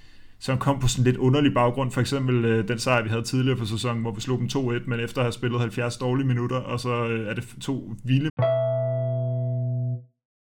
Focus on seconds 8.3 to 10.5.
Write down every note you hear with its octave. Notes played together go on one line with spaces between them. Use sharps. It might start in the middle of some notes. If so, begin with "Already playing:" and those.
B2 E5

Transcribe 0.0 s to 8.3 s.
som kom på sådan lidt underlig baggrund. For eksempel øh, den sejr, vi havde tidligere på sæsonen, hvor vi slog dem 2-1, men efter at have spillet 70 dårlige minutter, og så øh, er det to vilde